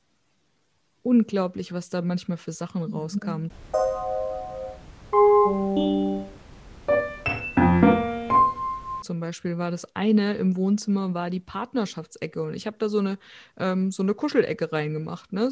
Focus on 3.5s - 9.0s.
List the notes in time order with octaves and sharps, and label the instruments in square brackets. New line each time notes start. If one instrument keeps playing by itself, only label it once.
[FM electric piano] C5 D#5 F#5
[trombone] G#4 [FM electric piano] C6
[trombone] G3
[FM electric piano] D4
[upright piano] D5
E7
F2
A#3
C6